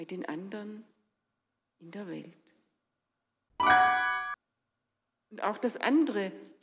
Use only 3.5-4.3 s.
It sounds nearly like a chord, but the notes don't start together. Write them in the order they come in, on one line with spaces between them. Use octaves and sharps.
B5 D6 F#5 G#6